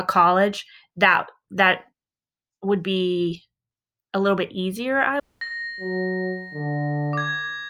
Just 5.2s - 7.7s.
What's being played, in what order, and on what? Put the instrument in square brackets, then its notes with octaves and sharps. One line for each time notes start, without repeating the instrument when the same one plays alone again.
[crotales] A#6
[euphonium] F#3
D3
[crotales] D6 G#6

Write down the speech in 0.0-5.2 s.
college, that that would be a little bit easier, I